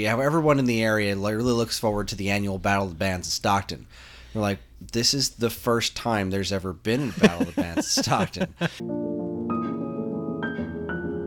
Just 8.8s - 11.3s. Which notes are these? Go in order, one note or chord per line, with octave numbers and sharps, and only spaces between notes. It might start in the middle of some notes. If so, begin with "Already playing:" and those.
Already playing: A#2 F3
D4
A3
F3
A#2
E3 D#6
C#3
C#4
A3
E3
C#3
C#3 G6
E2
G#3
F3 F#6
C#3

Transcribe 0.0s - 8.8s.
How everyone in the area really looks forward to the annual Battle of the Bands in Stockton." We're like, "This is the first time there's ever been a Battle of the Bands in Stockton.